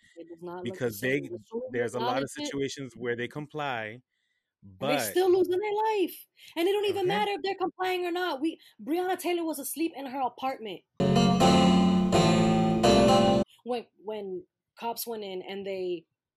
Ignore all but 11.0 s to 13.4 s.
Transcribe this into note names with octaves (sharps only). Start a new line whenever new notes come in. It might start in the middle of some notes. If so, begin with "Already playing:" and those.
Already playing: F#2 C#3 F#3 A3
A#3
F#2 F3 A3 C4
A1 A2 F3 A3
C2 A#2 A3 A#3
C4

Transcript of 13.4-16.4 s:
when when cops went in and they